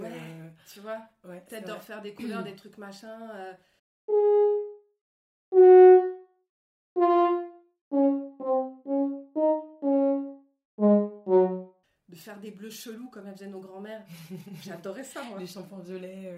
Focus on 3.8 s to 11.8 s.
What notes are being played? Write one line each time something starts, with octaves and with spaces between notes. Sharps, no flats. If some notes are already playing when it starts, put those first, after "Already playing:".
G#4
F#4
F4
C#4
C4
C#4
D#4
C#4
G#3
F#3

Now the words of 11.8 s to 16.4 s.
de faire des bleus chelous comme elles faisaient nos grands-mères. J'adorais ça, moi. Les shampoings violets.